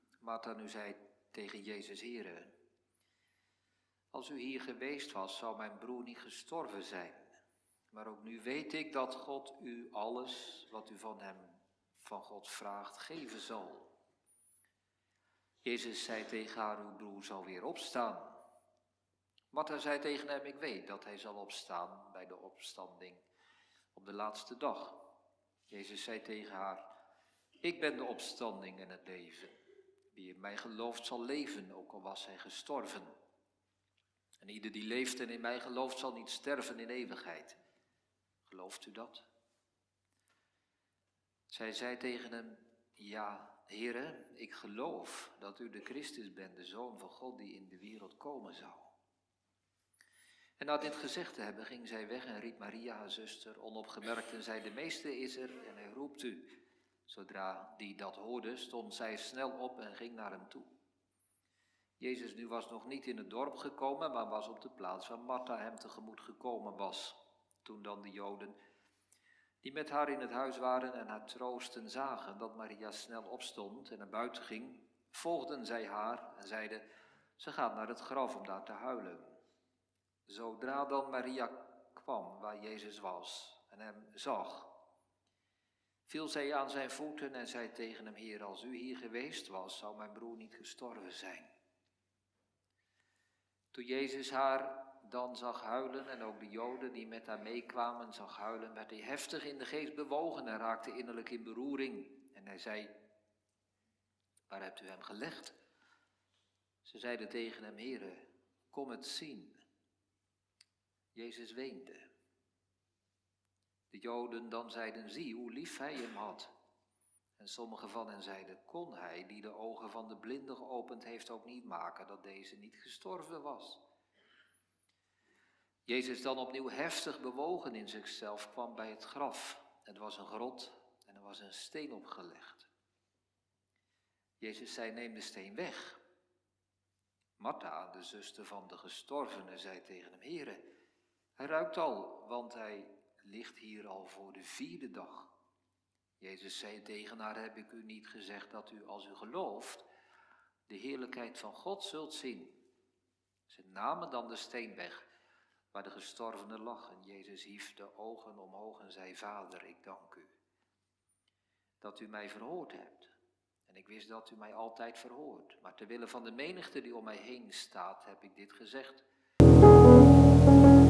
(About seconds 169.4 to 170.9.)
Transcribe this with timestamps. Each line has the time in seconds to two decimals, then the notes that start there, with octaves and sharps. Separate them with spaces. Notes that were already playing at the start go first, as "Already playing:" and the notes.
Already playing: E1 E2 C#3 E3
169.62 G#4
169.84 B3
169.96 C#4
170.47 C#4
170.64 C#4